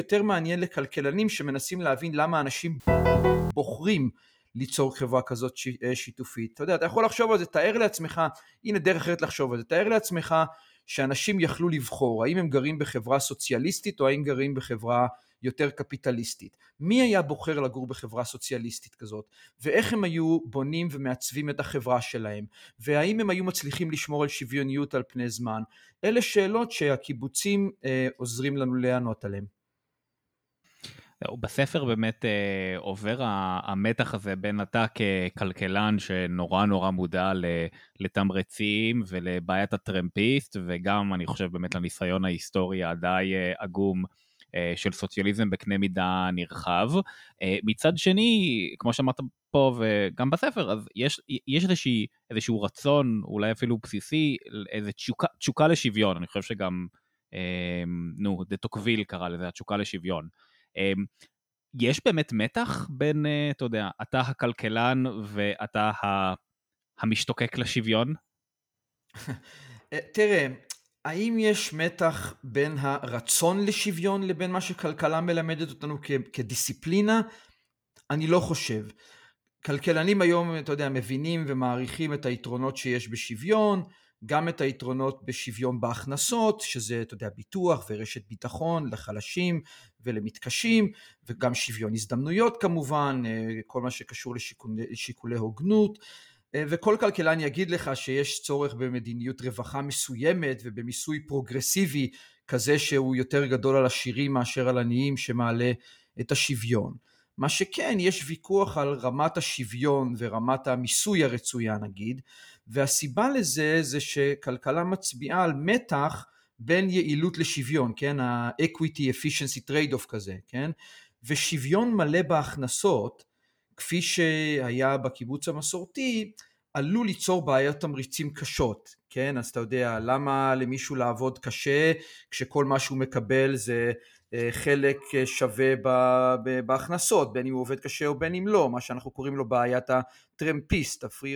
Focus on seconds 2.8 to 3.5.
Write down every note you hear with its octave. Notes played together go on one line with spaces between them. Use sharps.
E1 B4 E5
B4 E5
E1
F#4 B4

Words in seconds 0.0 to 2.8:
יותר מעניין לכלכלנים שמנסים להבין למה אנשים